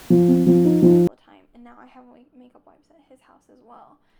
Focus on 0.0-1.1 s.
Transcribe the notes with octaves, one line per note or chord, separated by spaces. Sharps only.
F3
C4
F3
D#4
F3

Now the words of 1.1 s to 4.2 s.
the time, and now I have makeup wipes at his house as well.